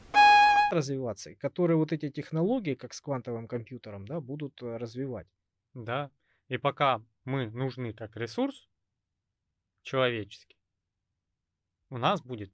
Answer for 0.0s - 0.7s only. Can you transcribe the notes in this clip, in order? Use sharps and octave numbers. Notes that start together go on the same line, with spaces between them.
G#5